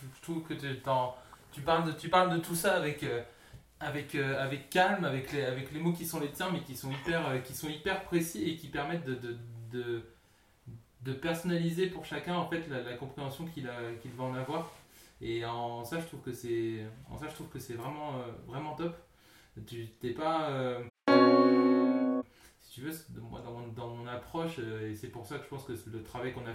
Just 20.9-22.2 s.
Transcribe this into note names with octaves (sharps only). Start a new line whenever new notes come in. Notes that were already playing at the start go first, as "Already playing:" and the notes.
B2 C4 C#4 F#4 C#5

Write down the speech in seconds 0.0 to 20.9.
Je trouve que tu, tu, parles de, tu parles de tout ça avec, euh, avec, euh, avec calme, avec les, avec les mots qui sont les tiens, mais qui sont hyper, euh, qui sont hyper précis et qui permettent de, de, de, de personnaliser pour chacun en fait la, la compréhension qu'il qu'il va en avoir. Et en ça, je trouve que c'est, en ça, je trouve que c'est vraiment, euh, vraiment top. Tu t'es pas,